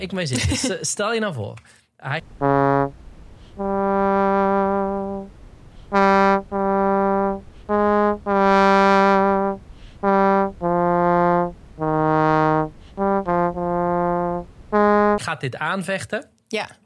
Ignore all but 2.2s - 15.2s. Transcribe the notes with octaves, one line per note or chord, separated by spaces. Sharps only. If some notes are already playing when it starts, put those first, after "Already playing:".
C#3
G3
G3
G3
G#3
G3
G3
F3
D#3
G3
F3
F3
G#3